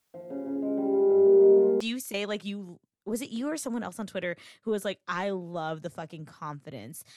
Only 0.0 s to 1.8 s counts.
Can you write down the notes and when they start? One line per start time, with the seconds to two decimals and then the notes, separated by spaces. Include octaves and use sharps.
0.14 F3
0.30 C#3
0.46 C#3
0.62 G#3
0.77 G3
0.93 F4
1.09 G2
1.26 A#3
1.41 G#3
1.57 F4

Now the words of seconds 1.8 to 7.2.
you say like you was it you or someone else on Twitter who was like, I love the fucking confidence